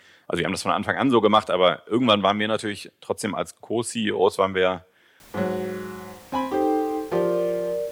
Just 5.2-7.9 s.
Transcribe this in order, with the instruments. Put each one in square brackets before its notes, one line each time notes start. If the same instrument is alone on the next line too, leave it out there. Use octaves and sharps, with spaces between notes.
[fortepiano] G#2 F#3
C4 G#5 B5
[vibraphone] D#4 A4 G5 [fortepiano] G4 C5
[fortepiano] F3 F4 G4 [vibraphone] A#4 D5